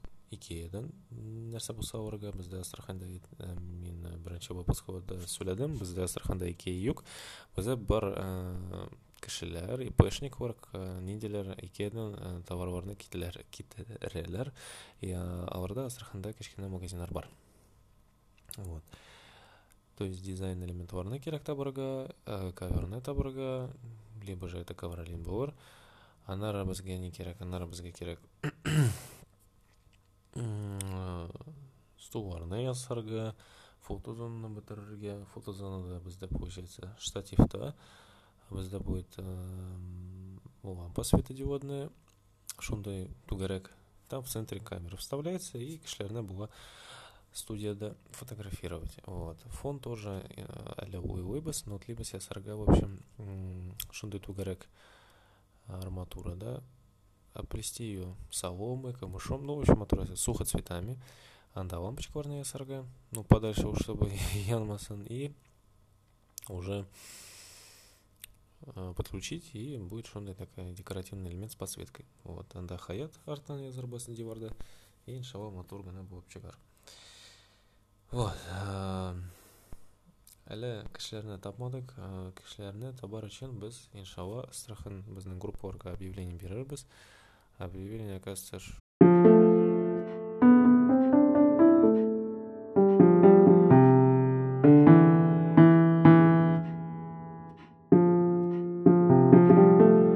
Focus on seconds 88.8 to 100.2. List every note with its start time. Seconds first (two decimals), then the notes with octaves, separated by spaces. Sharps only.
89.01 F3
89.24 A3
90.42 B3
90.65 B3
90.89 C4
91.13 D4
91.35 D4
91.59 E4
91.83 A3
92.76 G3
93.00 F3
93.23 G3
93.47 F3
93.70 C3
94.64 D3
94.87 E3
95.57 E3
96.05 E3
97.92 F3
98.86 F3
99.09 C3
99.32 F3
99.50 F3
99.57 G3
99.80 A3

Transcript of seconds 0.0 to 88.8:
икеядан нәрсе болса орга бізде астраханда э, мен э, бірінші выпускыда сөйледім. Бізде астраханда икея юк. Бізде бар э, ә, кешеләр ипэшник барак ниндиләр икеядан товарларны китерәләр и аларда астраханда кішкене магазиндар бар. Вот. То есть дизайн элементларына керек табырга каверны табырға либо же это ковролин болар анар бізге не керек анар бізге керек стулларны ясарга фотозонаны бетерергә фотозонада бездә получается штативта бездә будет лампа светодиодная ушундай тугарек там в центре камеры вставляется и кишлерне була студияда фотографировать. Вот. Фон тоже аля уйбас но либо сарга в общем шундай арматура да. Оплести ее соломой камышом ну в общем сухо сухоцветами анда лампочка варная сарга ну подальше уж чтобы янмасын и уже Э, подключить и будет шондай такой декоративный элемент с подсветкой. Вот анда хаят артан язарбасын диварда и иншалла мотор гана чыгар вот әле кешеләрне тапмадык кешеләрне табар өчен без иншалла страхын безнең группаларга объявление бирербез объявление оказывается